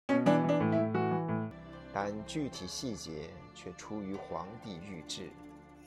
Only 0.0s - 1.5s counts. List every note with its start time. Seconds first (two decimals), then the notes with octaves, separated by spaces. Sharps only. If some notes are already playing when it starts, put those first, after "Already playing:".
0.09 B2 C#4
0.26 E3 D4
0.44 E3
0.49 D4
0.60 A2
0.72 E4
0.77 A2
0.94 E3 F#4
1.11 E3
1.28 A2